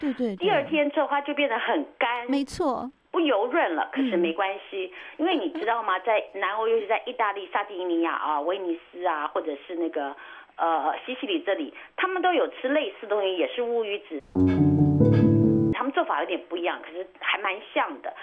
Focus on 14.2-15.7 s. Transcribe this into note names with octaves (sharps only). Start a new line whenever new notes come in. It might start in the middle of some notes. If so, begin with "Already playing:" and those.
F#2
D3
D3
A2 B4
A2
A2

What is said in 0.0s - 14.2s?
对对，对，第二天之后它就变得很干。没错。不油润了，可是没关系，嗯、因为你知道吗？在南欧，尤其在意大利、萨丁尼亚啊、威尼斯啊，或者是那个呃西西里这里，他们都有吃类似的东西，也是乌鱼子。